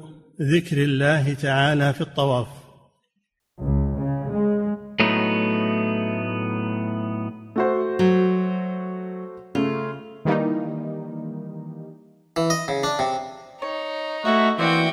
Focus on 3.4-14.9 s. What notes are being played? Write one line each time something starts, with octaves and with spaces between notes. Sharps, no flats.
C#2
C#3
G#3
A2 F#3 A3 B3 D#4
A3 F#4 C5
F#3
C#3 A3 F4
D#3 E3 G3 A#3 D#4
E3
D#5
C#3
D4
C3
D#4 C#5
A3 E4 F#4 A4 E5
E3 A#3 C4 E4 F#4 D5 G5